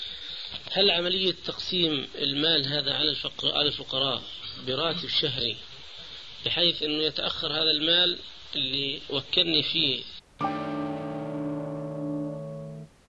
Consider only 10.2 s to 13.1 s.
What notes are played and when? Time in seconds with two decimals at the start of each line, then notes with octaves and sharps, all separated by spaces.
10.41 D#3 A3 D4 C#5 G5 D6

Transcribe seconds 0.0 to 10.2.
هل عملية تقسيم المال هذا على على الفقراء براتب شهري بحيث أنه يتأخر هذا المال اللي وكلني فيه